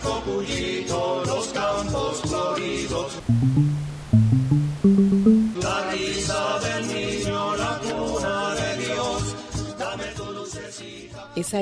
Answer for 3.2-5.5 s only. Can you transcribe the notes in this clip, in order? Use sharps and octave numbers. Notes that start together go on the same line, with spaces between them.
A#2
C3
D3
A2
C3
D3
G3
G3
G3
A3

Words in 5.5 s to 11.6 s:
la risa del niño, la cuna de Dios. Esa